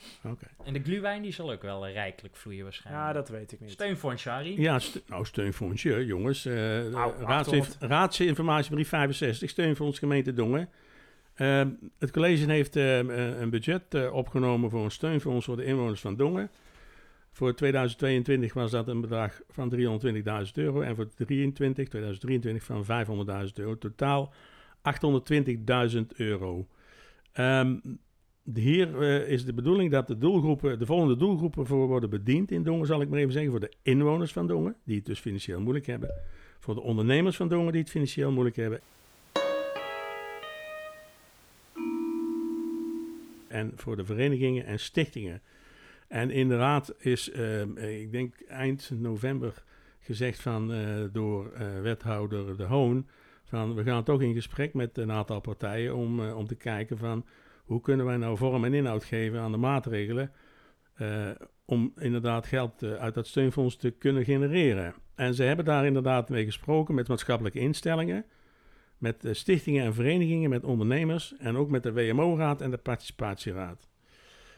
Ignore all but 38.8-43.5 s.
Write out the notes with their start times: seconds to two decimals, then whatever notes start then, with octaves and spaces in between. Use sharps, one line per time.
39.36 D#4 C#5
39.76 G#4 A#4 E5
40.43 D#5
41.76 A#3 B3 D4 E4